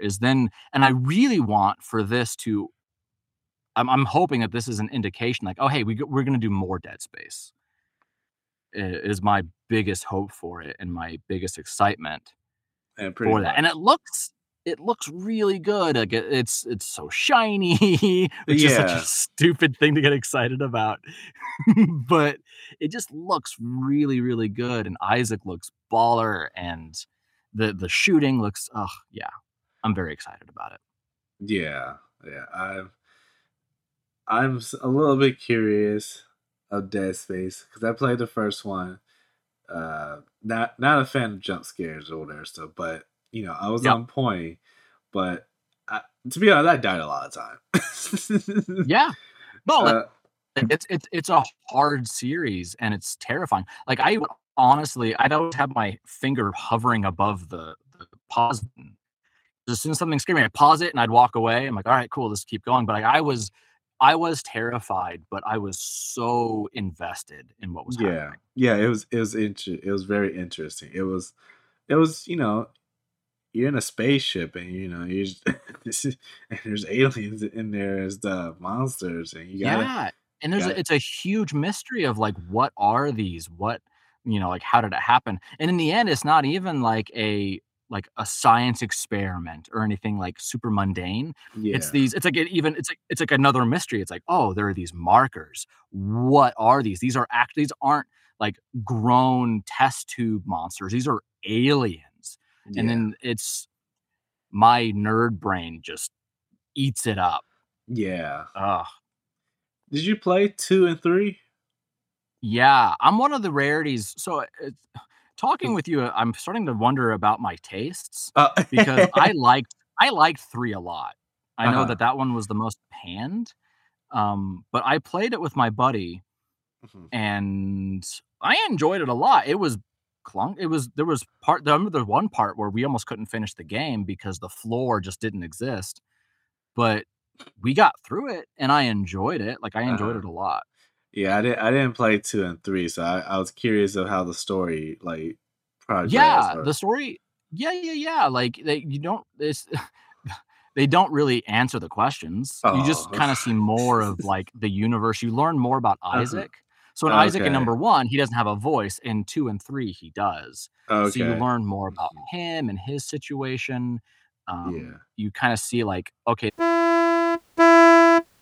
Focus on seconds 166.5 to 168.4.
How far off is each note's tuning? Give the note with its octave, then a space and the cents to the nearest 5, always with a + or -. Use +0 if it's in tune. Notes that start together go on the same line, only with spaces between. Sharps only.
E4 +35
E4 +25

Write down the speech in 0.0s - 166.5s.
is then and I really want for this to I'm I'm hoping that this is an indication like, "Oh, hey, we, we're gonna do more Dead Space." Is my biggest hope for it and my biggest excitement And pretty for that, and it looks it looks really good, like, it's it's so shiny, which is such a stupid thing to get excited about, but it just looks really, really good, and Isaac looks baller, and the the shooting looks oh yeah. I'm very excited about it. Yeah, yeah, I'm I'm a little bit curious of Dead Space because I played the 1st one. Uh, not not a fan of jump scares or whatever stuff, but, you know, I was Yep. on point, but I to be honest, I died a lot of time. Yeah. No, like, Uh it's it's it's a hard series, and it's terrifying. Like, I honestly I don't have my finger hovering above the the pause button. As soon as something scared me, I'd pause it, and I'd walk away. I'm like, "Alright, cool, let's keep going," but, like, I was I was terrified, but I was so invested in what was Yeah. happening. Yeah, it was it was inter it was very interesting. It was it was, you know, you're in a spaceship and, you know, you just this is and there's aliens in there as the monsters, and you gotta Yeah, and there's a gotta it's a huge mystery of, like, what are these? What you know, like, how did it happen? And in the end, it's not even like a like a science experiment or anything, like, super mundane. It's these it's like it even it's like it's like another mystery. It's like, "Oh, there are these markers. What are these? These are act these aren't, like, grown test tube monsters, these are aliens." And then it's my nerd brain just eats it up. Yeah. Ugh. Did you play 2 and 3? Yeah, I'm one of the rarities so, uh, it's talking with you, I'm starting to wonder about my tastes Uh because I liked I liked 3 a lot. I know Uh-huh. that that one was the most panned, um, but I played it with my buddy, Mhm. and I enjoyed it a lot. It was clunk it was there was part I remember the one part where we almost couldn't finish the game because the floor just didn't exist, but we got through it, and I enjoyed it, like, I enjoyed Uh-huh. it a lot. Yeah, I didn't I didn't play 2 and 3, so I I was curious of how the story, like, progressed Yeah, the story yeah, yeah, yeah, like, they you don't this they don't really answer the questions. You just Oh. kinda see more of, like, the universe. You learn more about Uh-huh. Isaac. So in Isaac in number 1, he doesn't have a voice, in 2 and 3, he does. Okay. So you learn more about him and his situation. Um, Yeah. you kinda see, like, okay,